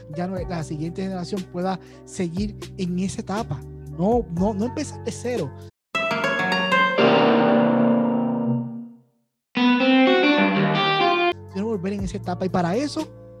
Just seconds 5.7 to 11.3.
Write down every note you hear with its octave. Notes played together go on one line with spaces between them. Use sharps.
E5
A#3
C#5
F#3
A#5
C5
C3 A#3 G4 A#4 D5
B3
C4
F#4
D4
G2
D#2
G4
F4